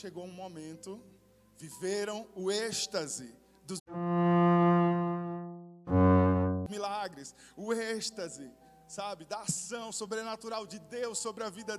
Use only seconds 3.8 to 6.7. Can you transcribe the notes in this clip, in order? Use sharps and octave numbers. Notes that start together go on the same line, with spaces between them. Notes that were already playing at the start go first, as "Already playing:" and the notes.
F3
F#2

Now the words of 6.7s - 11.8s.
milagres, o êxtase, sabe, da ação sobrenatural de Deus sobre a vida